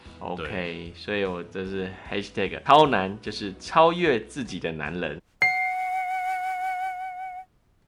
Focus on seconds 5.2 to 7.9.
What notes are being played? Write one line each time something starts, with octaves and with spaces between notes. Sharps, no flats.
F#5 C7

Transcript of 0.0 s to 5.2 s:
OK，所以我这是 Hashtag 超男，就是超越自己的男人。